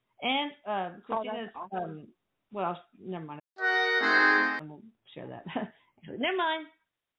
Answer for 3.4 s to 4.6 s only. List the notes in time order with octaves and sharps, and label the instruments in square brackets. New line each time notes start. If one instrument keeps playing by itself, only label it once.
[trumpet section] F#4 A#4 D#5 F#5
A3 C4 D#4 G#4 C5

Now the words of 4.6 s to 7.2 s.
I won't share that. Actually, never mind.